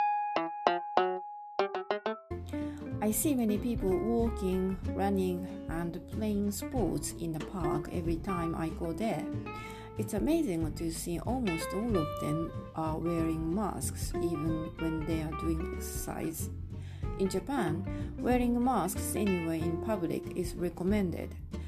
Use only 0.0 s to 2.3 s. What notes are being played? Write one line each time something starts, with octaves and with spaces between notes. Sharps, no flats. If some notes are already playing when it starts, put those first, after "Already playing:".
Already playing: G#5
E3
F3
F#3
G3
F#3
G#3
A3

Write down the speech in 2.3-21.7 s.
I see many people walking, running, and playing sports in the park every time I go there. It's amazing to see almost all of them are wearing masks even when they are doing exercise. In Japan, wearing masks anywhere in public is recommended.